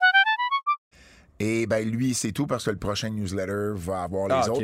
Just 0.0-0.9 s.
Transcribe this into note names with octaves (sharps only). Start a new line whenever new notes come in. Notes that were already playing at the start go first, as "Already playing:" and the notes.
F#5
G5
A5
B5
C#6
D6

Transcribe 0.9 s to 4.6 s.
Et ben lui, c'est tout parce que le prochain newsletter va avoir les Ah, autres.